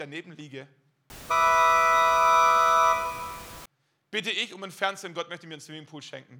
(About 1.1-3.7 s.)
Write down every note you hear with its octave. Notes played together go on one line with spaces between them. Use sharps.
B4 E5 D6 D#6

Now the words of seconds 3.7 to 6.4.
Bitte ich um ein Fernsehen, Gott möchte mir einen Swimmingpool schenken.